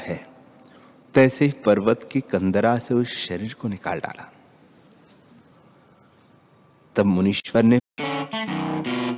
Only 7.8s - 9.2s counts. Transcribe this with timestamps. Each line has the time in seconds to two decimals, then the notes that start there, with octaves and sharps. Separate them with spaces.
7.99 D3 C#4
8.33 A3
8.48 F#2 D#3
8.86 B2 F4